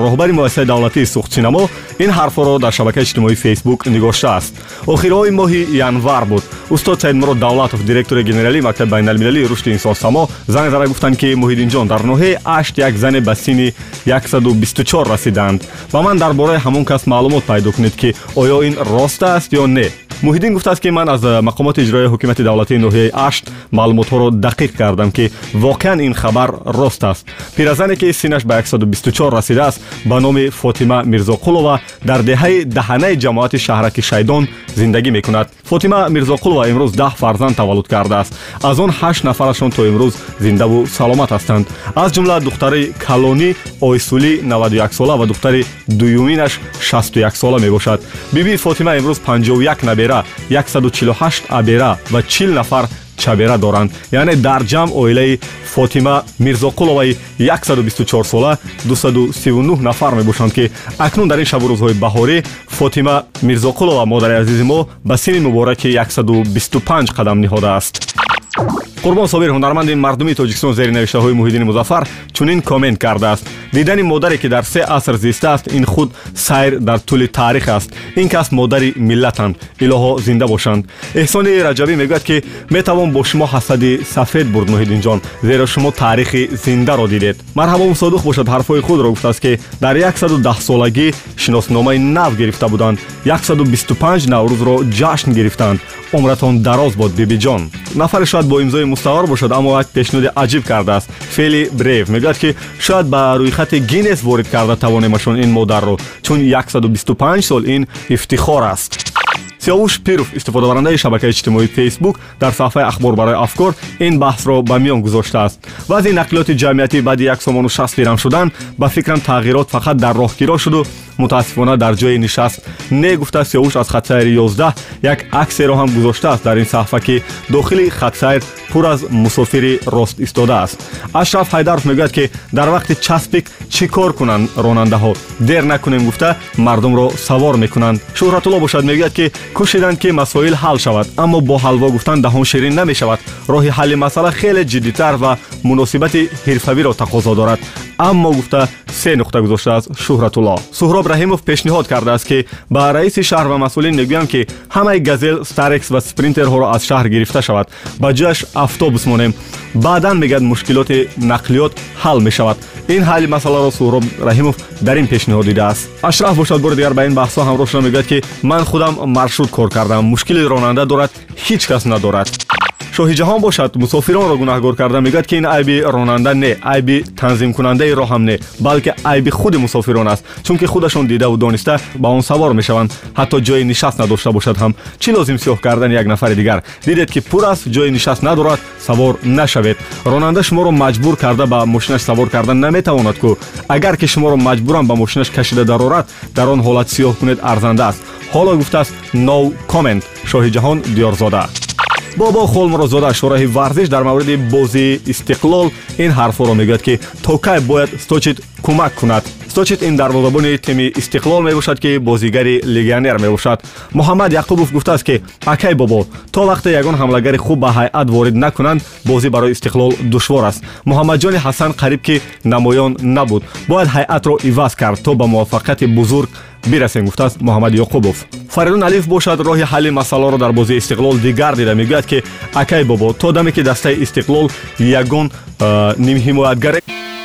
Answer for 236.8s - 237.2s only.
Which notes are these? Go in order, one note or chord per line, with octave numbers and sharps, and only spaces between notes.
A3 F4